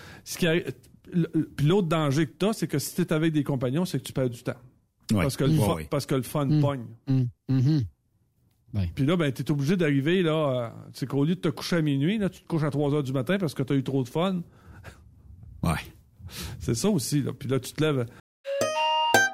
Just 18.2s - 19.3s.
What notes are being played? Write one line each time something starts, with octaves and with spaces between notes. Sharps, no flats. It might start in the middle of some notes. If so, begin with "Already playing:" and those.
C#5
D#5
A#5
G5